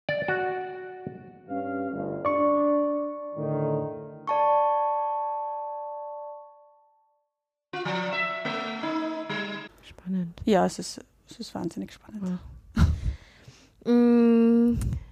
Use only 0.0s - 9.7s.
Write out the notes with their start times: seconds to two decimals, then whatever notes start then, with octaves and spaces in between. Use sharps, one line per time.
0.09 D5
0.28 F#4
1.48 G2 C#4 F5
1.91 G1 D2
2.25 D4 D5 C#6
3.35 A2 D3 D#3
4.27 D5 A5 C#6
7.73 F4
7.85 F3
8.13 E5
8.45 A3
8.83 D#4
9.29 G3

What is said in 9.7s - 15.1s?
Spannend. Ja, es ist, es ist wahnsinnig spannend. Ja. mm,